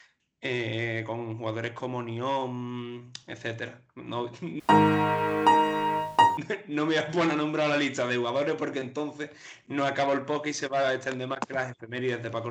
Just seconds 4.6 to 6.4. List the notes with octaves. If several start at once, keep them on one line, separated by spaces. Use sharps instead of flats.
G#2 D#3 A#5
A#5
A#5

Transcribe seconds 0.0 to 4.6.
Eh, con jugadores como Nión, etcétera. No,